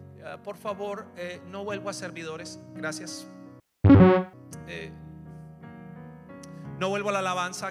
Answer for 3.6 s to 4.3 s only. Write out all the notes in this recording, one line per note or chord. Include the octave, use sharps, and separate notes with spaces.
G2
C#4
G2
F#3